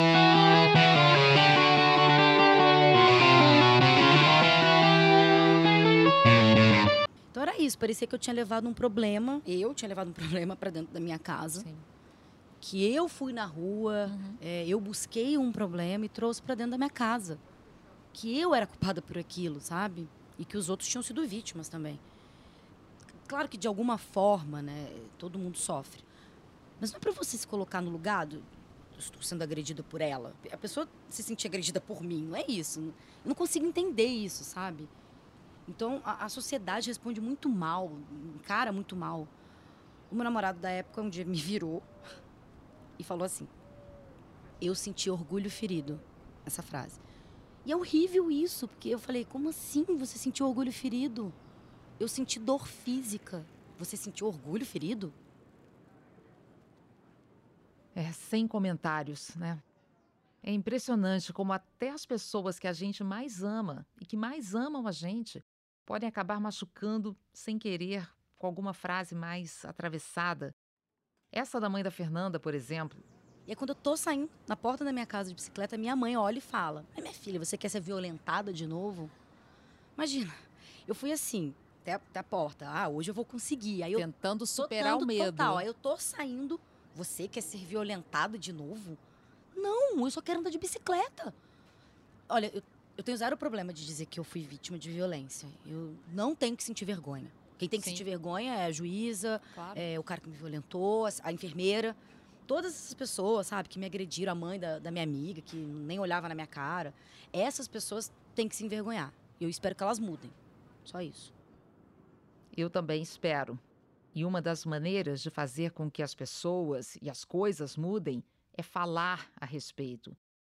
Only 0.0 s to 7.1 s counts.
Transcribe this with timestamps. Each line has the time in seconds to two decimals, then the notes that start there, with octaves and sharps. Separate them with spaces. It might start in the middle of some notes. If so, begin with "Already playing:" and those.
Already playing: E3
0.15 F#4
0.35 G4
0.55 G#4
0.75 E3 F#4
0.96 D3 F4
1.16 C#3 G#4
1.36 D3 G4
1.57 F#4
1.78 F#4
1.98 F#4
2.09 F#4
2.19 G4
2.39 G4
2.59 F#4
2.95 A#2
3.08 B2
3.20 C3 F4
3.40 D4
3.50 B2
3.61 F#4
3.81 C3 F#4
3.97 C#3 F4
4.12 D3 F#4
4.22 D#3 F4
4.42 E3 F4
4.62 F#4
4.83 G4
5.65 G#4
5.85 A4
6.06 C#5
6.26 A#2
6.41 A2
6.56 A2
6.71 G#2
6.86 D5